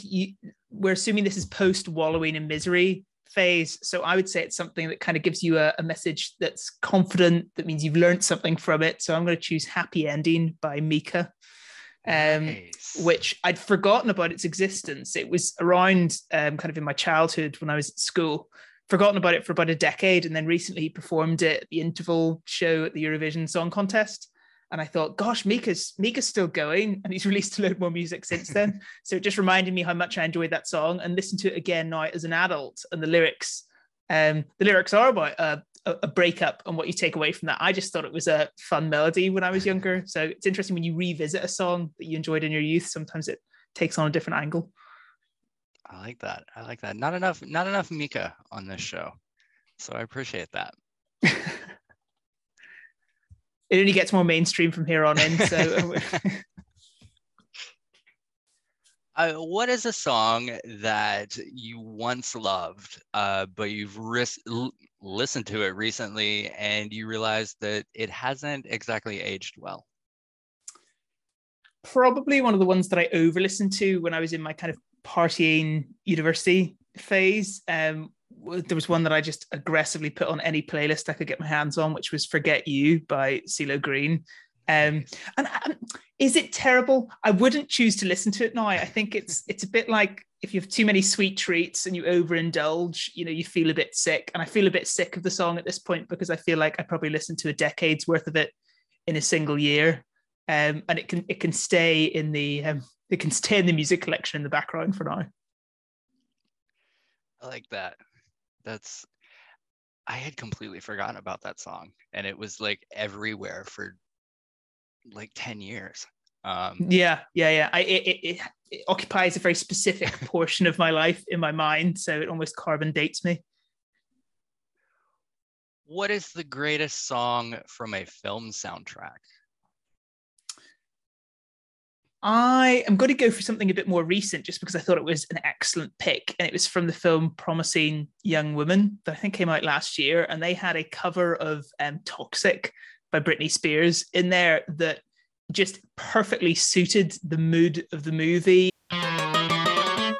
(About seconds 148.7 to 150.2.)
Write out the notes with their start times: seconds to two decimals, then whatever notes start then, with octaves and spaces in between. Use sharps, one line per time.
148.92 F3
149.02 E3 C5
149.18 D#3 C#5
149.34 E3 D#5
149.50 E3 D5
149.66 F3 D#5
149.77 D5
149.81 F#3
149.86 C#5
149.97 A3 C#5